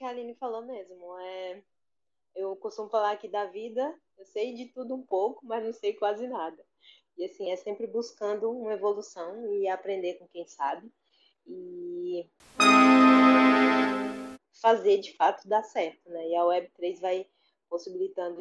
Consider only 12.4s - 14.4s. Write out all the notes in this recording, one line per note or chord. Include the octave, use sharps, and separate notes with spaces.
G#3 C4 E4 G4 A4 D#6